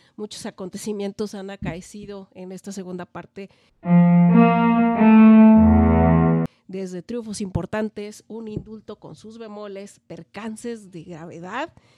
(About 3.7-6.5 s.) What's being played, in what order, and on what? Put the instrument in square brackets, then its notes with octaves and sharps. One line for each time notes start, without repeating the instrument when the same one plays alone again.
[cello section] F3
A#3
A3
E2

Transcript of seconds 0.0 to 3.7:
Muchos acontecimientos han acaecido en esta segunda parte,